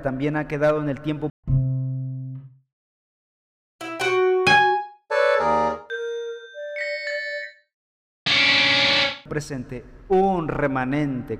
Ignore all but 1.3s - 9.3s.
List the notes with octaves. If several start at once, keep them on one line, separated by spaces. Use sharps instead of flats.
C3
E4
F#4 G5
G#5
A4 B4 C#5 D5 A5
D#2 G#4 A#4 D5
A#4 G6
D5
A#6 B6 C#7
A6
C#4 D4